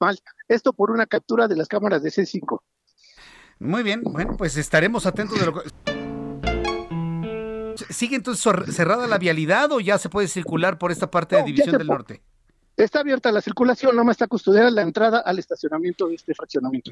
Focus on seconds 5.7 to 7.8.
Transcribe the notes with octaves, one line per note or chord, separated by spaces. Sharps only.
C#3 A3 D5
A#1 A3 F4 F5
G#5 C#6
E3
A3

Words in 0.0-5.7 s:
Esto por una captura de las cámaras de C5. Muy bien, bueno, pues estaremos atentos de lo que...